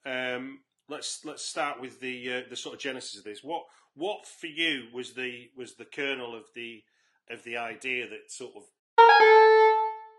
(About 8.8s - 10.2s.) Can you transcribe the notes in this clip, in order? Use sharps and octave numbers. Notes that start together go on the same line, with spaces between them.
A#4
G#5
A4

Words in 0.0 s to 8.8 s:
Um, let's let's start with the uh, the sort of genesis of this. What what for you was the was the kernel of the of the idea that sort of